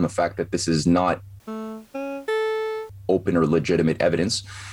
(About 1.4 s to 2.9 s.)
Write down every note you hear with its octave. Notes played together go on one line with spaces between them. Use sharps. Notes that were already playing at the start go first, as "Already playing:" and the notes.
A3
C#4
A4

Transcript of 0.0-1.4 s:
the fact that this is not